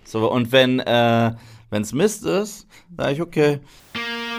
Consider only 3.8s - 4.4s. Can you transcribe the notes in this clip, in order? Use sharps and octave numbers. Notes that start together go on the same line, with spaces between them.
A#3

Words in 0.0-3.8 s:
So, und wenn äh, es Mist ist, sage ich, okay,